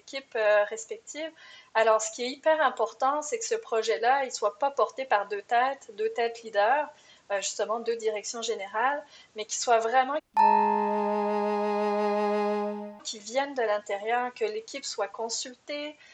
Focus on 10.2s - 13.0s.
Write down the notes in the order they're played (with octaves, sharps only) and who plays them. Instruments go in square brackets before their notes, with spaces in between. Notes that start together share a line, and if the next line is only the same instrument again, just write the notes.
[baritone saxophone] G#3 [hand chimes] A5 A#5